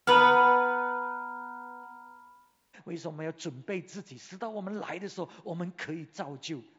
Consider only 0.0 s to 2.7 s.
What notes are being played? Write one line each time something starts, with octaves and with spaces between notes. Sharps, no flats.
B3 B4 A#5 B5 F6